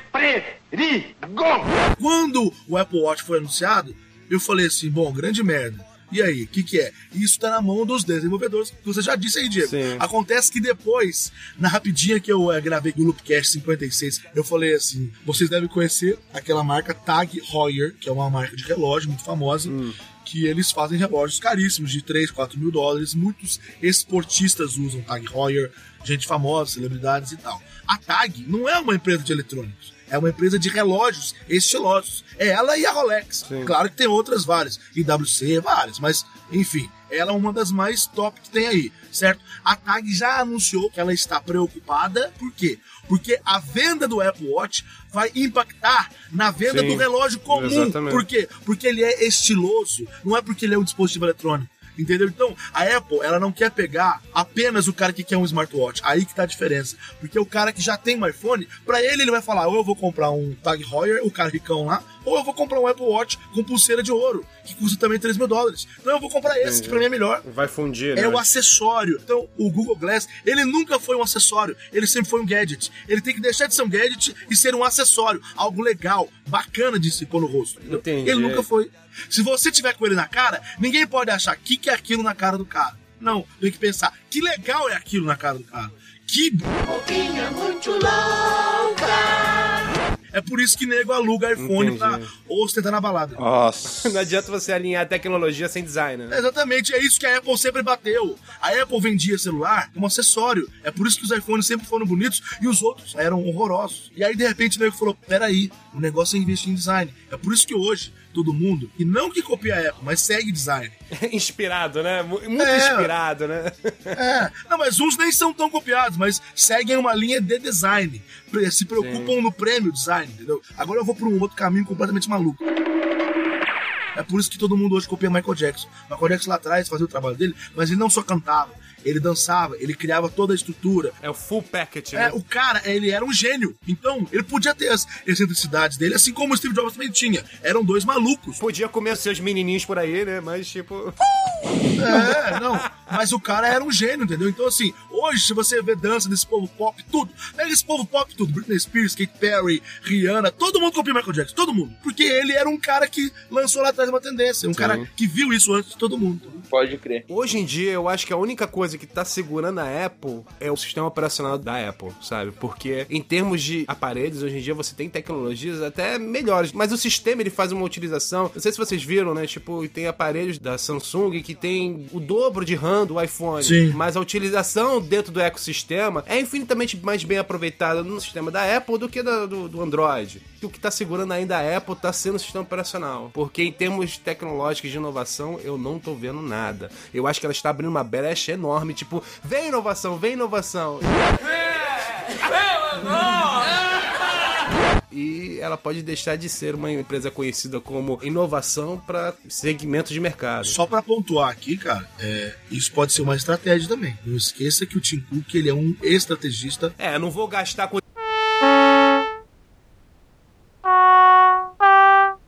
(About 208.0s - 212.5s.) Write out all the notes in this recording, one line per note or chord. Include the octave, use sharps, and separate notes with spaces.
A4
C#4
F#4
G4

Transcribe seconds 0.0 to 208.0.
Perigo! Quando o Apple Watch foi anunciado, eu falei assim, bom, grande merda. E aí, o que, que é? Isso tá na mão dos desenvolvedores, que você já disse aí, Diego. Sim. Acontece que depois, na rapidinha que eu eh, gravei o Loopcast 56, eu falei assim: vocês devem conhecer aquela marca Tag Heuer, que é uma marca de relógio muito famosa. Que eles fazem relógios caríssimos, de 3, 4 mil dólares. Muitos esportistas usam Tag Heuer, gente famosa, celebridades e tal. A Tag não é uma empresa de eletrônicos. É uma empresa de relógios estilosos. É ela e a Rolex. Claro que tem outras várias. IWC, várias. Mas, enfim, ela é uma das mais top que tem aí, certo? A TAG já anunciou que ela está preocupada. Por quê? Porque a venda do Apple Watch vai impactar na venda Sim, do relógio comum. exatamente. Por quê? Porque ele é estiloso. Não é porque ele é um dispositivo eletrônico. Entendeu? Então, a Apple, ela não quer pegar apenas o cara que quer um smartwatch. Aí que tá a diferença. Porque o cara que já tem um iPhone, pra ele ele vai falar, ou eu vou comprar um Tag Heuer, o cara ricão lá, ou eu vou comprar um Apple Watch com pulseira de ouro, que custa também 3 mil dólares. Então eu vou comprar esse, que pra mim é melhor. Vai fundir, né? É o acessório. Então, o Google Glass, ele nunca foi um acessório, ele sempre foi um gadget. Ele tem que deixar de ser um gadget e ser um acessório, algo legal, bacana de se pôr no rosto. entendeu? Entendi. Ele nunca foi. Se você tiver com ele na cara, ninguém pode achar que que é aquilo na cara do cara. Não, tem que pensar, que legal é aquilo na cara do cara. Que Roupinha muito louca. É por isso que nego aluga iPhone Entendi. pra ostentar na balada. Nossa. Não adianta você alinhar tecnologia sem design, né? Exatamente, é isso que a Apple sempre bateu. A Apple vendia celular como acessório. É por isso que os iPhones sempre foram bonitos e os outros eram horrorosos. E aí, de repente, o nego falou: peraí, o negócio é investir em design. É por isso que hoje todo mundo, e não que copia a Apple, mas segue design. inspirado, né? Mu- Muito É. inspirado, né? É, não, mas uns nem são tão copiados, mas seguem uma linha de design. Se preocupam no prêmio design, entendeu? Agora eu vou para um outro caminho completamente maluco. É por isso que todo mundo hoje copia Michael Jackson. Michael Jackson lá atrás fazia o trabalho dele, mas ele não só cantava, ele dançava, ele criava toda a estrutura. É o full package, É, né? o cara, ele era um gênio. Então, ele podia ter as excentricidades dele, assim como o Steve Jobs também tinha. Eram dois malucos. Podia comer seus menininhos por aí, né? Mas, tipo... É, não. Mas o cara era um gênio, entendeu? Então, assim, hoje, se você vê dança desse povo pop, tudo, pega esse povo pop, tudo. Britney Spears, Katy Perry, Rihanna, todo mundo copia Michael Jackson, todo mundo. Porque ele era um cara que lançou lá atrás uma tendência, um cara que viu isso antes de todo mundo. Pode crer. Hoje em dia, eu acho que a única coisa que tá segurando a Apple é o sistema operacional da Apple, sabe? Porque em termos de aparelhos, hoje em dia você tem tecnologias até melhores, mas o sistema ele faz uma utilização. Não sei se vocês viram, né? Tipo, tem aparelhos da Samsung que tem o dobro de RAM do iPhone, Sim. mas a utilização dentro do ecossistema é infinitamente mais bem aproveitada no sistema da Apple do que da- do, do Android. E o que tá segurando ainda a Apple tá sendo o sistema operacional. Porque em termos tecnológicos de inovação, eu não tô vendo nada. Eu acho que ela está abrindo uma brecha enorme, tipo, vem inovação, vem inovação. E ela pode deixar de ser uma empresa conhecida como inovação para segmentos de mercado. Só pra pontuar aqui, cara, é, isso pode ser uma estratégia também. Não esqueça que o Tim Cook, ele é um estrategista É, não vou gastar com